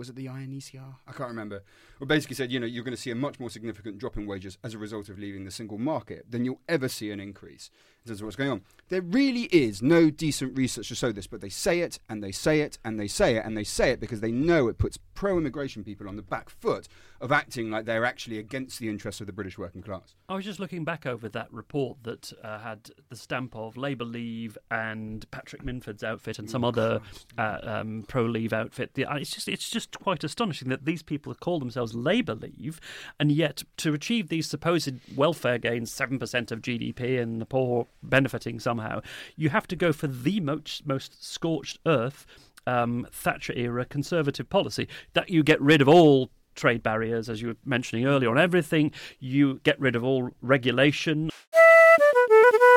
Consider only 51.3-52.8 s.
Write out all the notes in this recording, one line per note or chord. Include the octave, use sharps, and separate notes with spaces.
E5
D5
B4
A4
B4
A4
B4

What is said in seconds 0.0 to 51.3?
was it the INECR? I can't remember. Well, basically said, you know, you're going to see a much more significant drop in wages as a result of leaving the single market than you'll ever see an increase in terms of what's going on. There really is no decent research to show this, but they say it and they say it and they say it and they say it because they know it puts pro immigration people on the back foot of acting like they're actually against the interests of the British working class. I was just looking back over that report that uh, had the stamp of Labour Leave and Patrick Minford's outfit and some other uh, um, pro Leave outfit. The, uh, it's just it's just quite astonishing that these people call themselves Labour Leave, and yet to achieve these supposed welfare gains, seven percent of GDP and the poor benefiting somehow, you have to go for the most most scorched earth. Um, Thatcher era conservative policy that you get rid of all trade barriers, as you were mentioning earlier, on everything. You get rid of all regulation.